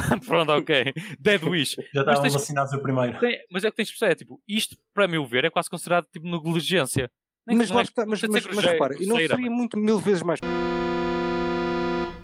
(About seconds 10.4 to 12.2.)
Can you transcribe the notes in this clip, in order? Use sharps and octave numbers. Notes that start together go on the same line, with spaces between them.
F3 B3